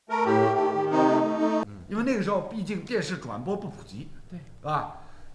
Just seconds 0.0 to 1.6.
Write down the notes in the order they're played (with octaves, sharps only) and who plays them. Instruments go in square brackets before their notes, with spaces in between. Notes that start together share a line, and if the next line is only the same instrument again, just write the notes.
[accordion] A3 A#4
A2 G4
A3
D#3
D#3
C3 D#4
A3
A3
A3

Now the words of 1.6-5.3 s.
因为那个时候毕竟电视转播不普及，对，吧，